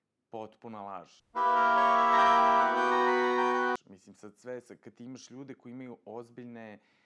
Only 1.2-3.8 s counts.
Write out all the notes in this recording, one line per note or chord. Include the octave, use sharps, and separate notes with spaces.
A#3 E4 G4 B4
A#4
C#5
E5
A#5
G5
B3 F#4 F#5
G5
A#5
B5
A#5
G5
F#5